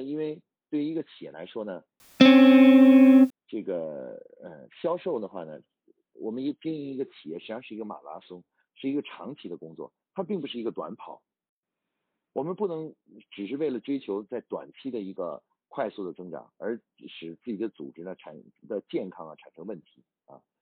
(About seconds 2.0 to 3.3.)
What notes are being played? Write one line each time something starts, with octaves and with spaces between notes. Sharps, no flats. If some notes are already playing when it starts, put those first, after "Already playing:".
C4 C#4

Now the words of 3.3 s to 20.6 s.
这个呃销售的话呢，我们一经营一个企业，实际上是一个马拉松，是一个长期的工作，它并不是一个短跑。我们不能只是为了追求在短期的一个快速的增长，而使自己的组织呢产的健康啊产生问题啊，